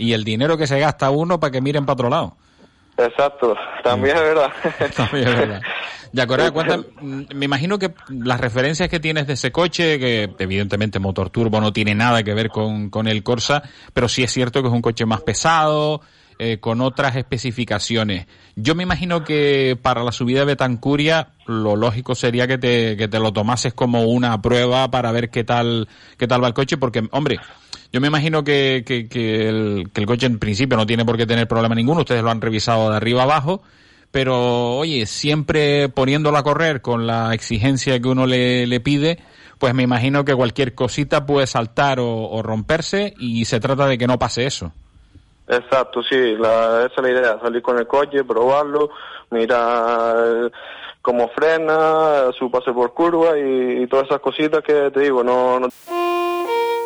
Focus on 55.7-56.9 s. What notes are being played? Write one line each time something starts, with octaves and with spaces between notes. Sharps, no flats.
F4
A#4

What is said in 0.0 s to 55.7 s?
Y el dinero que se gasta uno para que miren para otro lado. Exacto, también es verdad. También es verdad. Yacorá, cuéntame, mm, me imagino que las referencias que tienes de ese coche, que evidentemente motor turbo no tiene nada que ver con, con el Corsa, pero sí es cierto que es un coche más pesado, eh, con otras especificaciones. Yo me imagino que para la subida de Betancuria lo lógico sería que te, que te lo tomases como una prueba para ver qué tal, qué tal va el coche, porque, hombre, yo me imagino que, que, que el, que el coche en principio no tiene por qué tener problema ninguno, ustedes lo han revisado de arriba abajo, pero oye, siempre poniéndolo a correr con la exigencia que uno le, le pide, pues me imagino que cualquier cosita puede saltar o, o romperse y se trata de que no pase eso. Exacto, sí, la, esa es la idea, salir con el coche, probarlo, mirar cómo frena, su pase por curva y, todas esas cositas que te digo, no, no